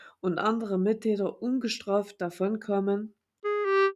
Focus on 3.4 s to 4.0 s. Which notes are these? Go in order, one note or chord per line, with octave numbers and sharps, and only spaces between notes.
G#4
G4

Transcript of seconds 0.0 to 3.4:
und andere Mittäter ungestraft davonkamen,